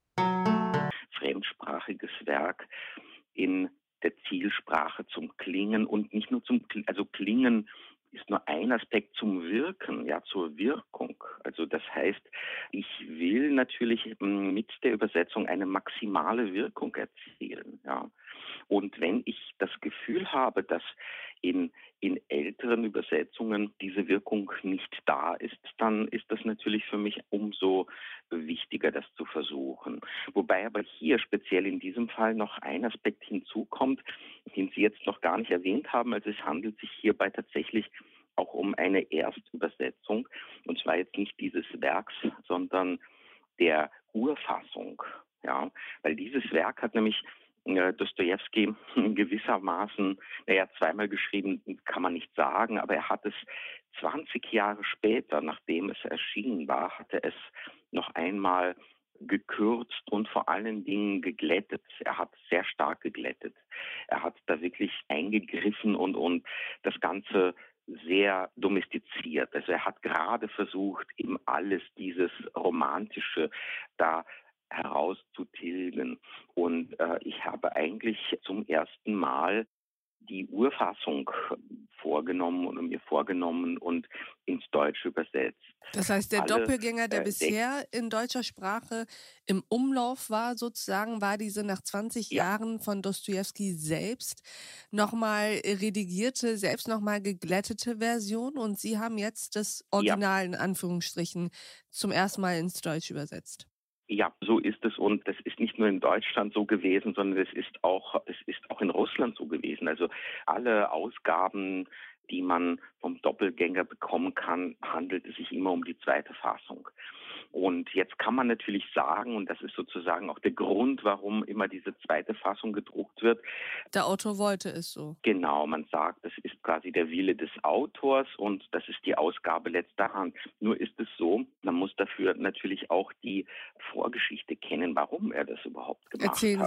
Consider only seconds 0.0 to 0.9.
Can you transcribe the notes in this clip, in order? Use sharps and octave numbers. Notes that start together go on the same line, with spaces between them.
F#3
A3
D3